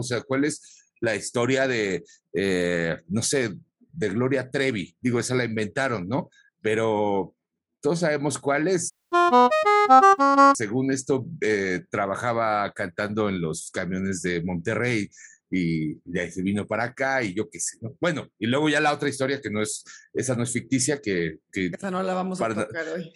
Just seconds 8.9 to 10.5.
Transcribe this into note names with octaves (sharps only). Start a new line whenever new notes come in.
F4
B3
D#5
G#4
C4
G4
C#4
C#4